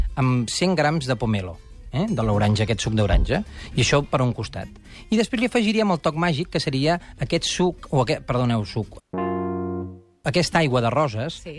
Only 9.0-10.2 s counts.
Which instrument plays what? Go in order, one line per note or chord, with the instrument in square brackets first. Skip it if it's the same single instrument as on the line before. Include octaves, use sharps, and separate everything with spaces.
[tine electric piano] F#2 F4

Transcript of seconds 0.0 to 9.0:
amb 100 grams de pomelo eh, de l'orange, aquest suc d'orange, i això per un costat. I després li afegiríem el toc màgic, que seria aquest suc, o aquest, perdoneu, suc,